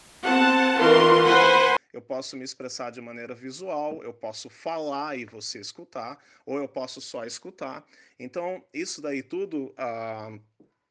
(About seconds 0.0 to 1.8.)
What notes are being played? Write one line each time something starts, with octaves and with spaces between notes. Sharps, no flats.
C4 F#5 A5
D#3 E3 F4 A#4 B4 C6
B4 C5 F#5 G#5 B5 C6